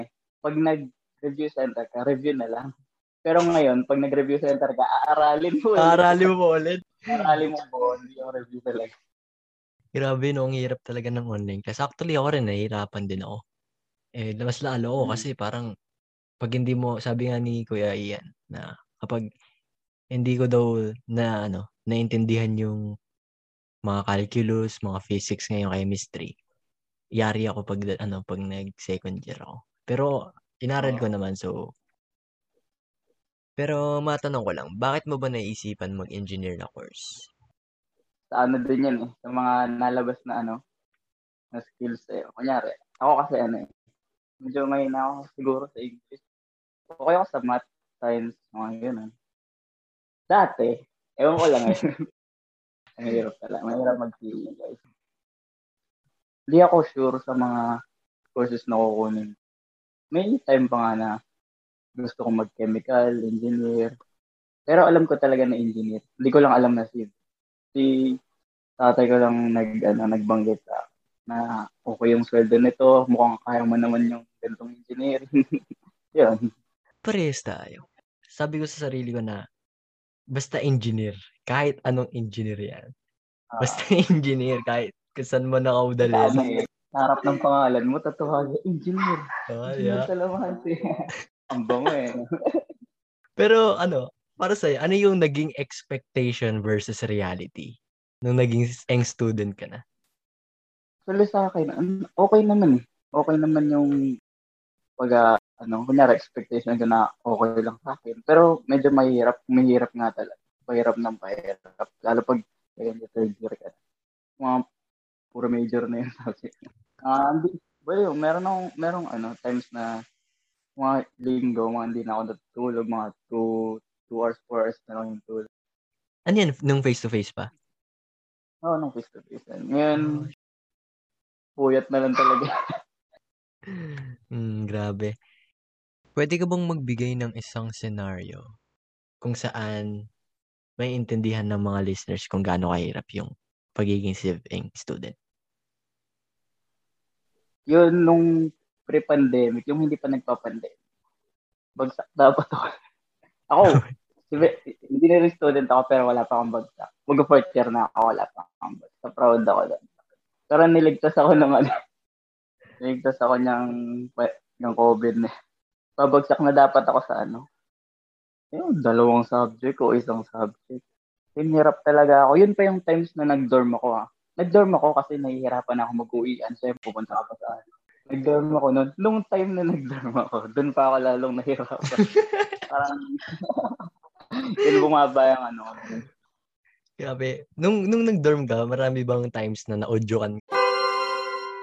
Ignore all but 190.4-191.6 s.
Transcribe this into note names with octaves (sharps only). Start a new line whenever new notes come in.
G4 B4 C5 C6 F6